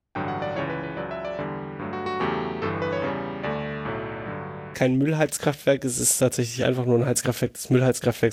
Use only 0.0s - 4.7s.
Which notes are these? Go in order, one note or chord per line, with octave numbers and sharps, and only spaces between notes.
A1 G2 D3 F#3 G5
F#5
D5
C#2 C#3 E3 C#5
B4
B4
C#2 C#3 F#3 D5
E5
D5
E2 D3 G3
G2 F#3 A3
F#4
F#4
E2 C#3 F#3 A3 G4
G1 G2 E3 A4
B4
C#5
E2 C#3 G3
D2 D3 A3 D5
B1 A2 F#3 A3
G2 D3 F#3